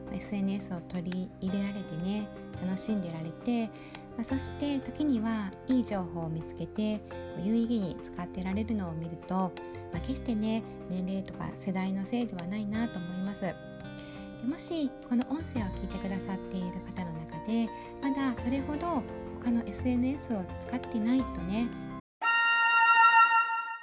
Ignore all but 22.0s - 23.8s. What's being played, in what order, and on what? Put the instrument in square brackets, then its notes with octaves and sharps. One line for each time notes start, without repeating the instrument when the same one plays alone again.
[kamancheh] A#5 F6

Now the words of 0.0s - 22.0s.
SNS を取り入れられてね 楽しんでられて、まあ、そして時にはいい情報を見つけて有意義に使ってられるのを見ると、まあ、決してね年齢とか世代のせいではないなと思います。でもしこの音声を聞いてくださっている方の中でまだそれほど 他の SNS を使ってないとね